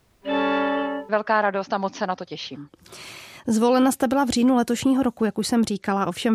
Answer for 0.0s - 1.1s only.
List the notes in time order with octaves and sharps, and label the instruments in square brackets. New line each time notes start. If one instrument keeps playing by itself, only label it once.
[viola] G3 A4 [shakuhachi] C#4 [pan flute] D5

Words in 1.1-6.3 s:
velká radost a moc se na to těším. Zvolena jste byla v říjnu letošního roku, jak už jsem říkala, ovšem